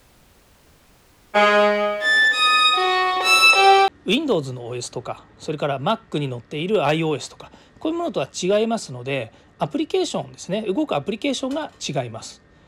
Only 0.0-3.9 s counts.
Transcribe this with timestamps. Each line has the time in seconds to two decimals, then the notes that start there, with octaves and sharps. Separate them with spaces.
1.35 G#3
2.02 A6
2.34 D#6
2.75 F#4
3.23 E6
3.56 G4